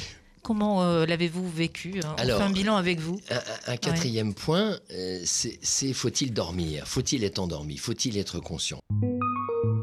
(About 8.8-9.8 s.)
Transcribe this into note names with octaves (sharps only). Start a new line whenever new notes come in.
G#2
B3
D#6
C#6
A#4
A2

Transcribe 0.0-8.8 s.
Comment euh, l'avez-vous vécu hein On fait un bilan avec vous. Un, quatrième point, euh, c'est faut-il dormir? Faut-il être endormi? Faut-il être conscient?